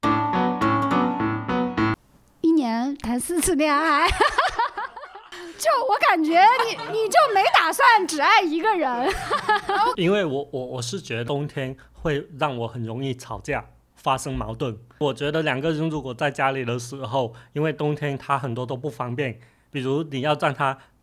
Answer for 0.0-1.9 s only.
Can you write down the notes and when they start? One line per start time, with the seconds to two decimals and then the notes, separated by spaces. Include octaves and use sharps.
0.03 A2 D4
0.33 F#3 B3
0.61 A2 C#4
0.82 C#4
0.91 F#3 B3 D4
1.20 A2
1.48 F#3 B3
1.77 A2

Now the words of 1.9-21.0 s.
一年谈四次恋爱？就我感觉你 你就没打算只爱一个人，因为我我我是觉得冬天会让我很容易吵架，发生矛盾。我觉得两个人如果在家里的时候，因为冬天他很多都不方便，比如你要让他